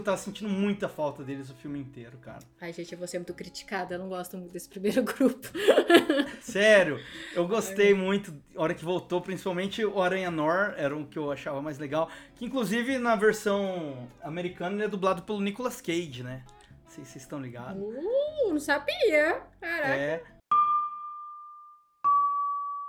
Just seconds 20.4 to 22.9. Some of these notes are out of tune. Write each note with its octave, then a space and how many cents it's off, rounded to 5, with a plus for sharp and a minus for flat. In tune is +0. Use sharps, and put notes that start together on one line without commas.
D6 +30
D6 -45